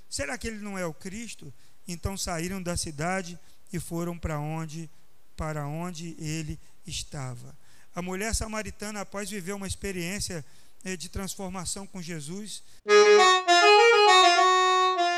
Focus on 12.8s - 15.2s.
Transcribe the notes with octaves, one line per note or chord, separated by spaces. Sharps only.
G#3
G#3
F#4
F4
G#4
A#4
G#4
F#4
F4
F#4
F4